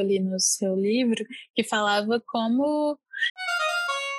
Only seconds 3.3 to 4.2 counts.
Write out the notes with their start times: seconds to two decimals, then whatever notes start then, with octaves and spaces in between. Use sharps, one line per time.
3.38 F#5
3.48 F5
3.59 D#5
3.68 F5
3.88 C#5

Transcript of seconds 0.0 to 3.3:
li no seu livro, que falava como